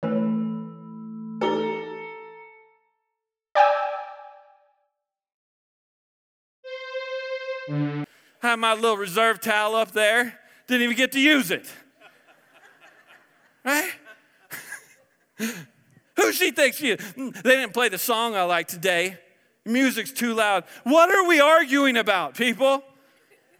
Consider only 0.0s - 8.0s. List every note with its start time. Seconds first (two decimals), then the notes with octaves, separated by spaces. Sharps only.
0.03 E3 A3 C#4 B4 C#5
1.41 D#4 G4 A4 D5 A#5 G7
3.55 D5 G5 G#5 E6
6.63 C5
7.67 D3